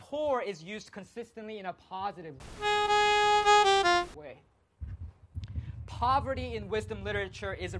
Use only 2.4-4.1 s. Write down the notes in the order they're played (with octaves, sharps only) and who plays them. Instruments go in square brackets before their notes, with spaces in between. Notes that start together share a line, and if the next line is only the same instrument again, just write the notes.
[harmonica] G#4
G#4
G#4
G4
F4